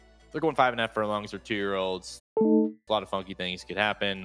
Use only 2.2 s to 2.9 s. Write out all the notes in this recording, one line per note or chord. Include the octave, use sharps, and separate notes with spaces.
A3 D#4 A4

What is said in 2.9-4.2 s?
A lot of funky things could happen.